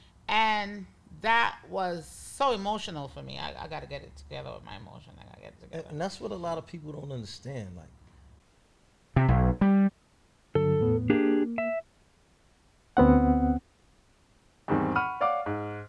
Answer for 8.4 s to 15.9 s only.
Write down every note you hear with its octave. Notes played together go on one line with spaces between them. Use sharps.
C3
B1
G3
G2 D3 F#3 A4
E2 A2 B3
A#3 D4 G4 G#4
E5
D2 B3 C4 F#5
E2 G#2 D#3 G3 C4
F#5 B5 C#6 F6 D#7
C#5 D5 F5 F#5 D6
G#2